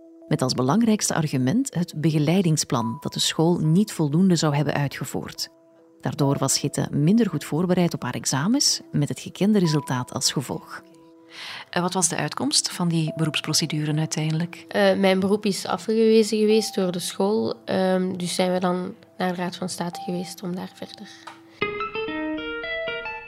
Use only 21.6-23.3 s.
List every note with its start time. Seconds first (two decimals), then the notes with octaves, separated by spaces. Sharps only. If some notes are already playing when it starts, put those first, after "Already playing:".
21.62 G#4
21.80 E6
21.95 A4
22.08 D#4
22.38 A#4
22.63 E5
22.88 A#4
23.05 A5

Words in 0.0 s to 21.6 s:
Met als belangrijkste argument het begeleidingsplan dat de school niet voldoende zou hebben uitgevoerd. Daardoor was Gitte minder goed voorbereid op haar examens, met het gekende resultaat als gevolg. En wat was de uitkomst van die beroepsprocedure uiteindelijk? Uh, mijn beroep is afgewezen geweest door de school, uh, dus zijn we dan naar de Raad van State geweest om daar verder